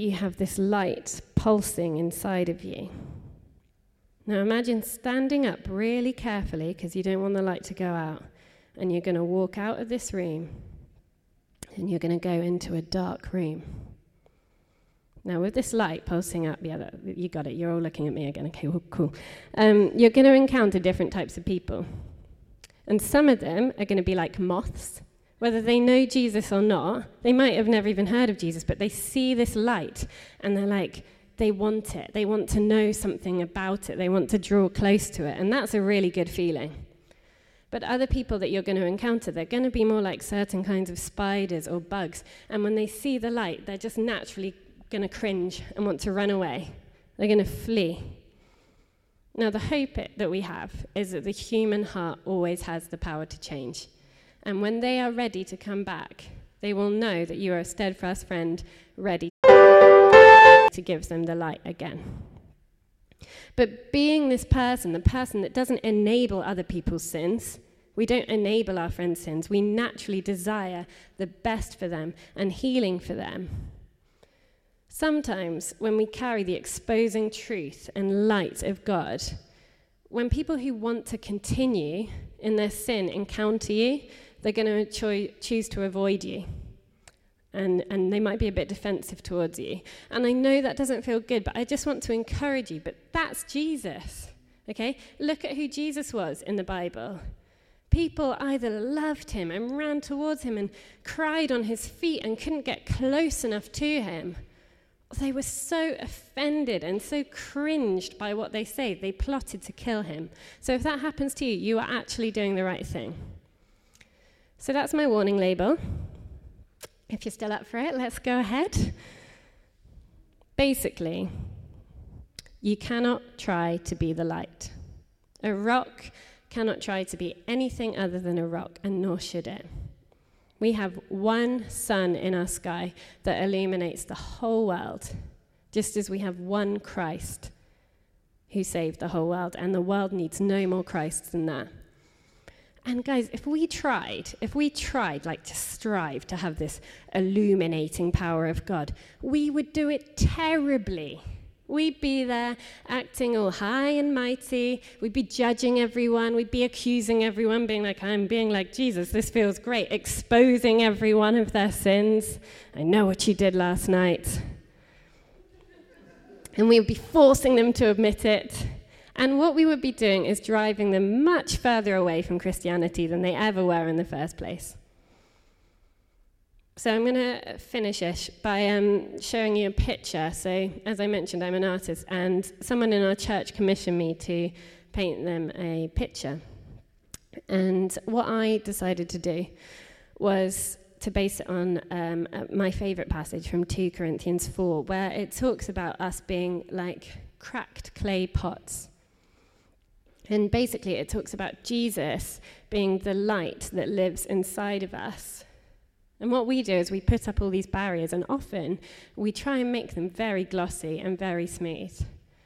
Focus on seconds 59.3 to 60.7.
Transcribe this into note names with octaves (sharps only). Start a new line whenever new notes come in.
C5
G4 B4 D5
G4 B4
A4 C5 A5
C5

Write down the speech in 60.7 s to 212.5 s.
to give them the light again. But being this person, the person that doesn't enable other people's sins, we don't enable our friends' sins. We naturally desire the best for them and healing for them. Sometimes, when we carry the exposing truth and light of God, when people who want to continue in their sin encounter you, they're going to cho- choose to avoid you and, and they might be a bit defensive towards you. And I know that doesn't feel good, but I just want to encourage you. But that's Jesus, okay? Look at who Jesus was in the Bible. People either loved him and ran towards him and cried on his feet and couldn't get close enough to him. They were so offended and so cringed by what they say, they plotted to kill him. So if that happens to you, you are actually doing the right thing. So that's my warning label. If you're still up for it, let's go ahead. Basically, you cannot try to be the light. A rock cannot try to be anything other than a rock, and nor should it. We have one sun in our sky that illuminates the whole world, just as we have one Christ who saved the whole world, and the world needs no more Christ than that. And guys, if we tried, if we tried like to strive to have this illuminating power of God, we would do it terribly. We'd be there acting all high and mighty. We'd be judging everyone. We'd be accusing everyone, being like, I'm being like Jesus, this feels great, exposing everyone of their sins. I know what you did last night. And we would be forcing them to admit it. And what we would be doing is driving them much further away from Christianity than they ever were in the first place. So I'm going to finish ish by um, showing you a picture. So, as I mentioned, I'm an artist, and someone in our church commissioned me to paint them a picture. And what I decided to do was to base it on um, uh, my favourite passage from 2 Corinthians 4, where it talks about us being like cracked clay pots. And basically, it talks about Jesus being the light that lives inside of us and what we do is we put up all these barriers, and often we try and make them very glossy and very smooth.